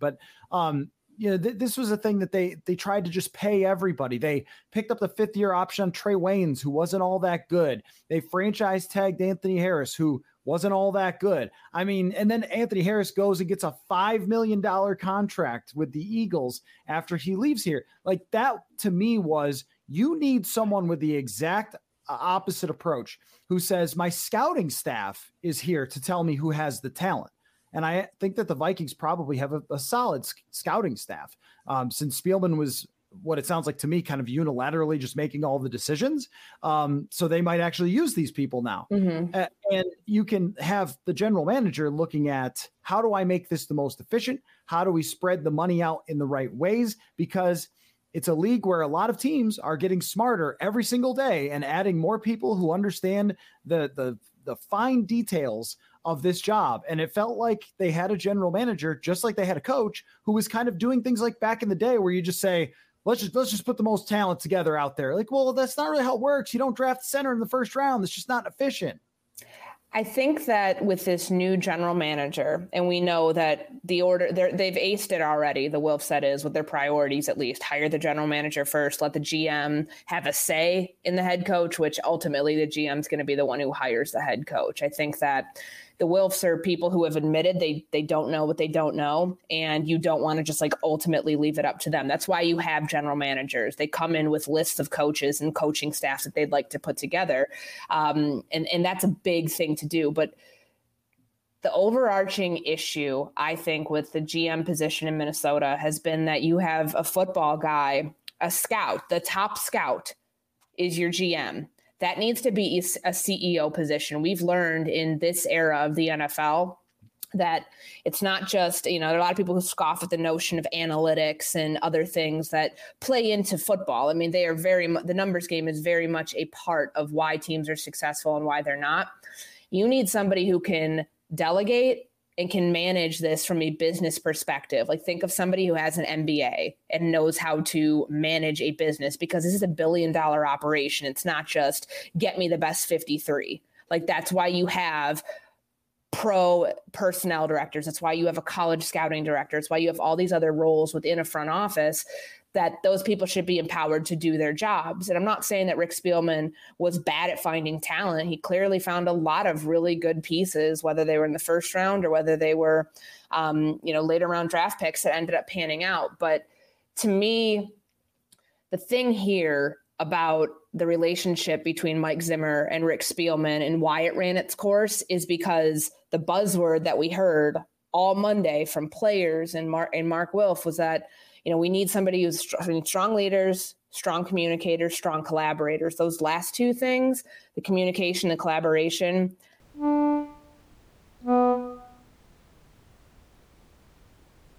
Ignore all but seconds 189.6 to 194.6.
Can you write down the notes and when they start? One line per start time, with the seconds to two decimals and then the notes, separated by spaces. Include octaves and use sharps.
189.77 D4
191.24 B3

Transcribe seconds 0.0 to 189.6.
But um, you know, th- this was a thing that they they tried to just pay everybody. They picked up the fifth year option on Trey Waynes, who wasn't all that good. They franchise tagged Anthony Harris, who wasn't all that good. I mean, and then Anthony Harris goes and gets a five million dollar contract with the Eagles after he leaves here. Like that to me was you need someone with the exact uh, opposite approach who says, My scouting staff is here to tell me who has the talent. And I think that the Vikings probably have a, a solid sc- scouting staff. Um, since Spielman was what it sounds like to me, kind of unilaterally just making all the decisions. Um, so they might actually use these people now. Mm-hmm. Uh, and you can have the general manager looking at how do I make this the most efficient? How do we spread the money out in the right ways? Because it's a league where a lot of teams are getting smarter every single day and adding more people who understand the the the fine details of this job. And it felt like they had a general manager, just like they had a coach, who was kind of doing things like back in the day where you just say, let's just let's just put the most talent together out there. Like, well, that's not really how it works. You don't draft the center in the first round. It's just not efficient. I think that with this new general manager, and we know that the order they've aced it already. The Wilf said is with their priorities at least hire the general manager first, let the GM have a say in the head coach, which ultimately the GM is going to be the one who hires the head coach. I think that the Wilfs are people who have admitted they they don't know what they don't know, and you don't want to just like ultimately leave it up to them. That's why you have general managers. They come in with lists of coaches and coaching staffs that they'd like to put together, um, and and that's a big thing to do. But the overarching issue, I think, with the GM position in Minnesota has been that you have a football guy, a scout, the top scout is your GM that needs to be a CEO position. We've learned in this era of the NFL that it's not just, you know, there are a lot of people who scoff at the notion of analytics and other things that play into football. I mean, they are very, the numbers game is very much a part of why teams are successful and why they're not. You need somebody who can delegate and can manage this from a business perspective. Like think of somebody who has an MBA and knows how to manage a business because this is a billion dollar operation. It's not just get me the best 53. Like that's why you have pro personnel directors. That's why you have a college scouting director. It's why you have all these other roles within a front office that those people should be empowered to do their jobs. And I'm not saying that Rick Spielman was bad at finding talent. He clearly found a lot of really good pieces, whether they were in the first round or whether they were, um, you know, later round draft picks that ended up panning out. But to me, the thing here about the relationship between Mike Zimmer and Rick Spielman and why it ran its course is because the buzzword that we heard all Monday from players and Mark and Mark Wilf was that you know, we need somebody who's strong, leaders, strong communicators, strong collaborators. Those last two things, the communication, the collaboration,